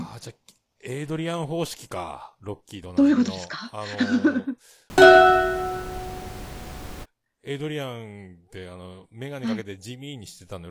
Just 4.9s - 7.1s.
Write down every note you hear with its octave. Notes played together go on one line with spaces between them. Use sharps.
F#4 E5